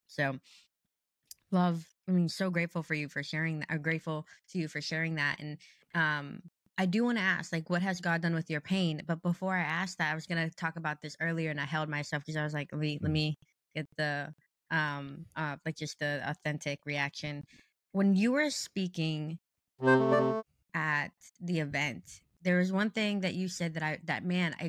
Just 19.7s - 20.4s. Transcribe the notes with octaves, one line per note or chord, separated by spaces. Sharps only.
C3
C5
A3
D5
C3